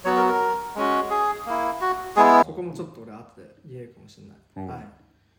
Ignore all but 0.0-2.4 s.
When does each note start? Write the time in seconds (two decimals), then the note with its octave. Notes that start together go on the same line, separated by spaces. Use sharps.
0.04 F#3 B3 F#4 C#5
0.17 A#4
0.28 A#4
0.75 G#3 C#4 F#4
1.10 G#4
1.46 A#3 E4
1.81 F#4
2.16 G#3 B3 E4 G#4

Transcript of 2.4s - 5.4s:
そこもちょっと俺後で言えるかもしれない、う。んはい。